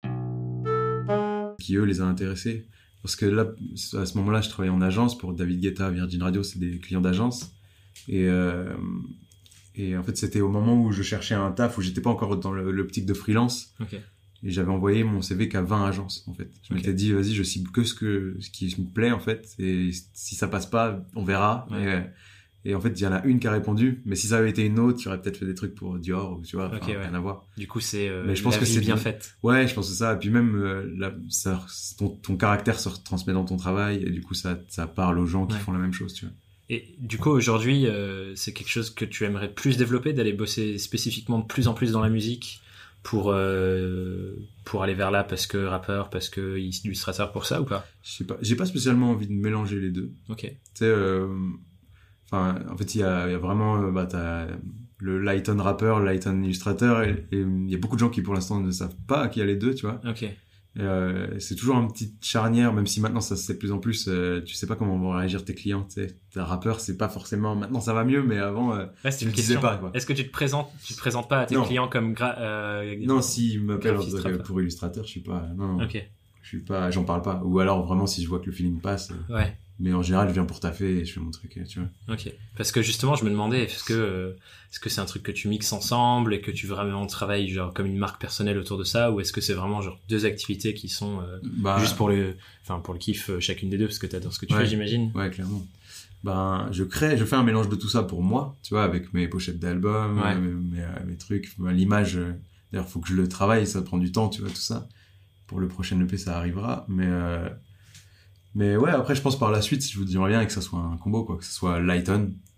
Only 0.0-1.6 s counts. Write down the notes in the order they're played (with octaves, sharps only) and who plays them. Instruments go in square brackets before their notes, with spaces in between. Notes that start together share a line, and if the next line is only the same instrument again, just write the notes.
[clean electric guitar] B1
[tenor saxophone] A4
G#3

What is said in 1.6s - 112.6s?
qui eux les a intéressés parce que là à ce moment-là je travaillais en agence pour David Guetta Virgin Radio c'est des clients d'agence et euh, et en fait c'était au moment où je cherchais un taf où j'étais pas encore dans l'optique de freelance. Et j'avais envoyé mon CV qu'à 20 agences en fait je Ok. m'étais dit vas-y je cible que ce que ce qui me plaît en fait et si ça passe pas on verra Ouais. et, Et en fait, il y en a une qui a répondu, mais si ça avait été une autre, tu aurais peut-être fait des trucs pour Dior ou tu vois, Ok, enfin, ouais. rien à voir. Du coup, c'est euh, Mais je pense que c'est bien faite. Ouais, je pense que ça. Et puis même, euh, la- ça, ton, ton caractère se retransmet dans ton travail et du coup, ça, ça parle aux gens qui Ouais. font la même chose, tu vois. Et du coup, aujourd'hui, euh, c'est quelque chose que tu aimerais plus développer, d'aller bosser spécifiquement de plus en plus dans la musique pour euh, pour aller vers là parce que rappeur, parce que illustrateur pour ça ou pas? Je sais pas, j'ai pas spécialement envie de mélanger les deux. Ok. Tu sais, euh, enfin, en fait, il y a, il y a vraiment, euh, bah, t'as le Lighton rappeur, le Lighton illustrateur, et et il y a beaucoup de gens qui pour l'instant ne savent pas qu'il y a les deux, tu vois. Ok. Euh, c'est toujours une petite charnière, même si maintenant ça se sait de plus en plus, euh, tu sais pas comment vont réagir tes clients, tu sais. T'es un rappeur, c'est pas forcément, maintenant ça va mieux, mais avant, euh, Ouais, c'est Tu une le disais pas, quoi. Est-ce que tu te présentes, tu te présentes pas à tes Non. clients comme gra euh, non, s'ils m'appellent euh, pour illustrateur, je suis pas, non, non, Ok. je suis pas, j'en parle pas. Ou alors vraiment si je vois que le feeling passe, euh, Ouais. Mais en général, je viens pour taffer et je fais mon truc, euh, tu vois. Ok. Parce que justement, je me demandais, est-ce que euh, est-ce que c'est un truc que tu mixes ensemble et que tu vraiment travailles genre comme une marque personnelle autour de ça, ou est-ce que c'est vraiment genre deux activités qui sont euh, Bah, juste pour le, enfin pour le kiff euh, chacune des deux parce que t'adores ce que tu Ouais. fais, j'imagine. Ouais, clairement. Ben, je crée, je fais un mélange de tout ça pour moi, tu vois, avec mes pochettes d'albums, Ouais. euh, mes, mes, mes trucs, ben, l'image. euh, D'ailleurs, faut que je le travaille, ça prend du temps, tu vois, tout ça. Pour le prochain EP, ça arrivera, mais euh, mais ouais, après, je pense par la suite, je vous dirais bien que ça soit un combo, quoi, que ce soit Lighton,